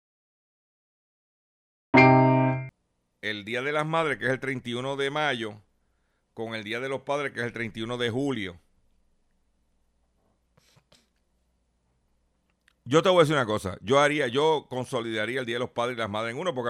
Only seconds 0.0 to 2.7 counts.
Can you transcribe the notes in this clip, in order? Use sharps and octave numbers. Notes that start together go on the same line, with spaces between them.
C3 D#4 G4 C7 D7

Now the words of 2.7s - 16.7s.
el Día de las Madres, que es el 31 de mayo, con el Día de los Padres, que es el 31 de julio. Yo te voy a decir una cosa. Yo haría, yo consolidaría el Día de los Padres y las Madres en uno, porque